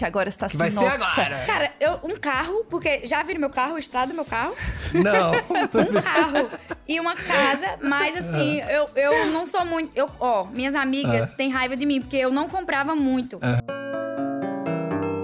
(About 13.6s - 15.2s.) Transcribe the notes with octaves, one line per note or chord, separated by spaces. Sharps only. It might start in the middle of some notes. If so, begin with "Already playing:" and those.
Already playing: A#2
C#4 C#5
E4
C#3
G3
E3 A#4
G2
A#4